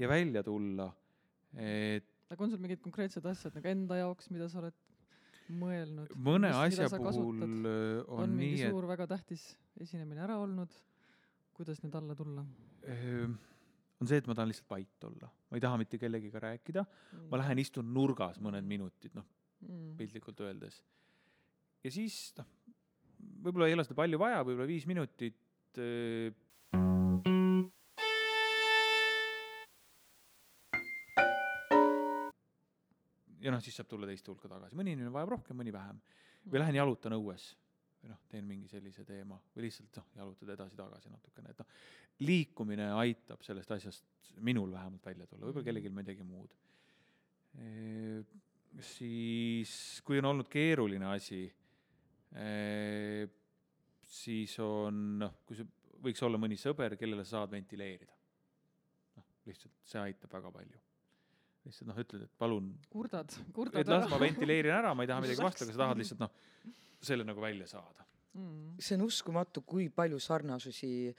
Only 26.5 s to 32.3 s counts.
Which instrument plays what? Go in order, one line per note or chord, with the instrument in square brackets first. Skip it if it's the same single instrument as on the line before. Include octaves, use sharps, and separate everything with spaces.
[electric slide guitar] F#2
F#3
[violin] A4 A5
[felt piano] C7
[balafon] C#5 D5 [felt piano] G5 F#6 D7
[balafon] D4 G#4 D5 [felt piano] C#5 A#5 B5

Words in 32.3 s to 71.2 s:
ja noh, siis saab tulla teiste hulka tagasi, mõni inimene vajab rohkem, mõni vähem. või lähen jalutan õues või noh, teen mingi sellise teema või lihtsalt noh, jalutad edasi-tagasi natukene, et noh, liikumine aitab sellest asjast minul vähemalt välja tulla, võib-olla mhm. kellelgi midagi muud e,. siis, kui on olnud keeruline asi e,, siis on noh, kui see võiks olla mõni sõber, kellele sa saad ventileerida. noh, lihtsalt see aitab väga palju lihtsalt noh, ütled, et palun. kurdad, kurdad ära. las ma ventileerin ära, ma ei taha midagi vastu, aga sa tahad lihtsalt noh, selle nagu välja saada mm.. see on uskumatu, kui palju sarnasusi